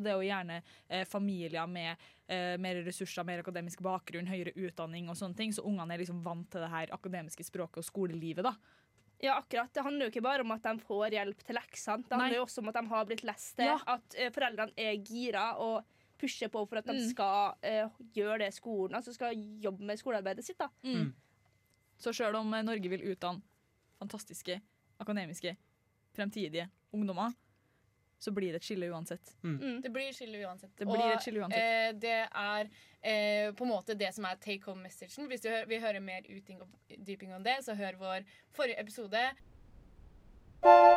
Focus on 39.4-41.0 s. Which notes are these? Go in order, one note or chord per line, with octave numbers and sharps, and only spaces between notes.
F4 D5 A5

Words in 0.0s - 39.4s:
Og det er jo gjerne eh, familier med eh, mer ressurser, mer akademisk bakgrunn, høyere utdanning og sånne ting. Så ungene er liksom vant til det her akademiske språket og skolelivet. da. Ja, akkurat. Det handler jo ikke bare om at de får hjelp til leksene. Det Nei. handler jo også om at de har blitt lest til. Ja. At eh, foreldrene er gira og pusher på for at de Mm. skal eh, gjøre det skolen, altså skal jobbe med skolearbeidet sitt. da. Så sjøl om eh, Norge vil utdanne fantastiske, akademiske, fremtidige ungdommer, så blir det et skille uansett. Det blir skille uansett. Det blir et skille uansett. eh, det er eh, på en måte det som er take home-messagen. Hvis du hø vil høre mer utdyping om det, så hør vår forrige episode